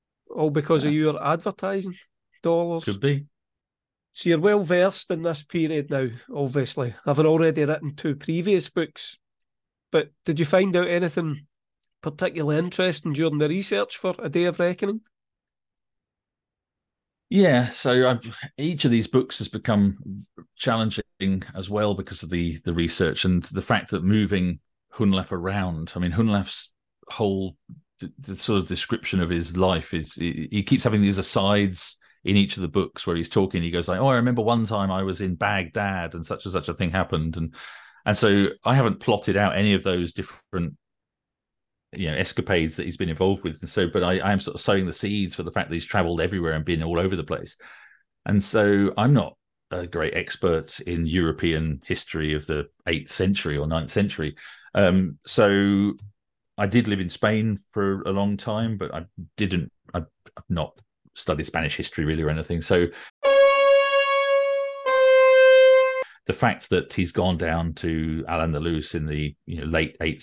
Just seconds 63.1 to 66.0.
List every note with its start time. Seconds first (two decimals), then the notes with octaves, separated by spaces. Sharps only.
63.24 C#5
64.87 C5